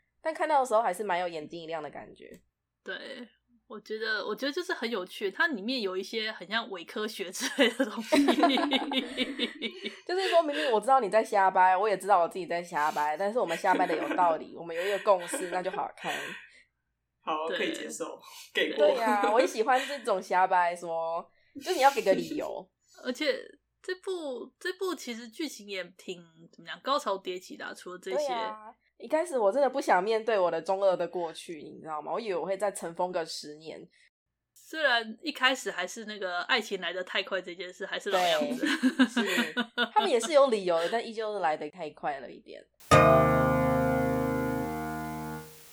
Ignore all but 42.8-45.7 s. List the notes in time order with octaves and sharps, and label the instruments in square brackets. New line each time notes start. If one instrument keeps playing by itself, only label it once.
[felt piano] D#2 [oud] C3 D#5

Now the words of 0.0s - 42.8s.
但看到的时候还是蛮有眼睛一亮的感觉。对，我觉得，我觉得就是很有趣，它里面有一些很像伪科学之类的东西。就是说明明我知道你在瞎掰，我也知道我自己在瞎掰，但是我们瞎掰的有道理，我们有一个共识，那就好看。好，可以接受，给过。对呀、啊，我也喜欢这种瞎掰，说，就你要给个理由。而且这部这部其实剧情也挺怎么样，高潮迭起的、啊。除了这些、啊，一开始我真的不想面对我的中二的过去，你知道吗？我以为我会再尘封个十年。虽然一开始还是那个爱情来得太快这件事还是老样子，是他们也是有理由的，但依旧是来的太快了一点。